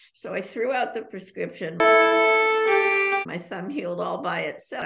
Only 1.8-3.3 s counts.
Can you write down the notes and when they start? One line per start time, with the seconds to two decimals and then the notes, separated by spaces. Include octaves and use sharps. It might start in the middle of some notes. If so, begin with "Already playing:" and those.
Already playing: E4 A4
2.67 G4